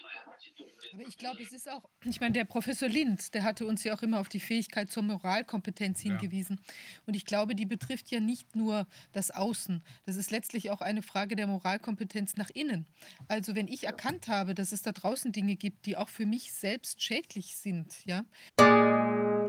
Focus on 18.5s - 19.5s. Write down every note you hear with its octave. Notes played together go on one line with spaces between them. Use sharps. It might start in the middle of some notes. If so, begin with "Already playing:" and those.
A#2 G#3 D5